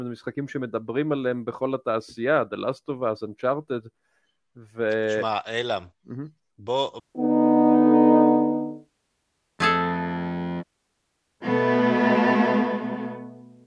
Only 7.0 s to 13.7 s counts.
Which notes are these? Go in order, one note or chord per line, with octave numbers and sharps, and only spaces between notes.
D3 B3 D#4
F2 A3 G#4 A4
B2 A3 B3